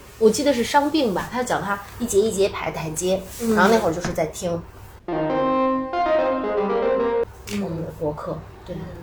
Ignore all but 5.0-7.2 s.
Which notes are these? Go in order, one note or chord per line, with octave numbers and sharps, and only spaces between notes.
F3
D#3
C4
F4
D#4
C4
G#3
G3
A#3
C4
A#3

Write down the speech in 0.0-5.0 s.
我记得是伤病吧，他讲他一节一节排台阶，然后那会儿就是在听